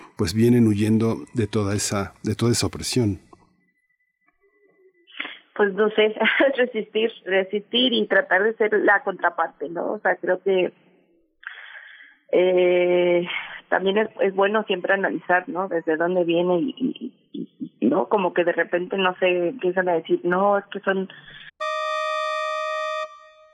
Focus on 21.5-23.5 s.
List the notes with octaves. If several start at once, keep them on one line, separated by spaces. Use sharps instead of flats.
D#5 D6